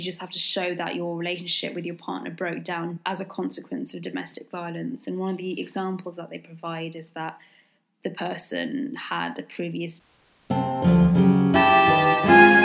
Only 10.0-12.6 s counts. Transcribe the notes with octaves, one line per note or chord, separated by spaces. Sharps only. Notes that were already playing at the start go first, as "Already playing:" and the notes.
C3 C4 A5
D2 F3 C5
C#3 F#3 G4
E4 G4 A5
D#3 B4
G#3 C4 F4 G#5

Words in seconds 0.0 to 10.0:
you just have to show that your relationship with your partner broke down as a consequence of domestic violence. And one of the examples that they provide is that the person had a previous